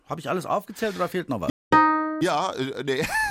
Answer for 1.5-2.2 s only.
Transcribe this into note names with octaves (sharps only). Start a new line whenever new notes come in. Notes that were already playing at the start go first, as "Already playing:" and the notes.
D#4